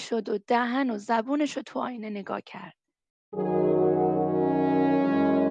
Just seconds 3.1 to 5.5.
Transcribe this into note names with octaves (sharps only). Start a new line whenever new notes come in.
F#2 D#3 F#3 G#4
F#4
C#4
F#2 E3 G#3